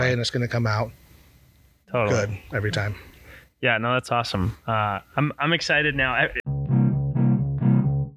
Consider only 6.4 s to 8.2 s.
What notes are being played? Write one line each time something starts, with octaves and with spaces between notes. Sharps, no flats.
C#2
C3 E3 G3 A#3
C#2
C3 E3 G3 A#3
C#2
C3 E3 G3 A#3
C#2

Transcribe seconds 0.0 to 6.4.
way, and it's going to come out Totally. good every time. Yeah, no, that's awesome. Uh, I'm I'm excited now.